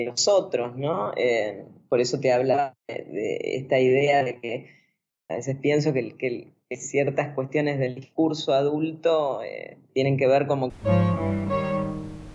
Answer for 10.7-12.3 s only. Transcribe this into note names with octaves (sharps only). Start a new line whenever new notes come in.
G#2 F3 C#5
G2 E3 G3
G#2 D#3 G3 C#5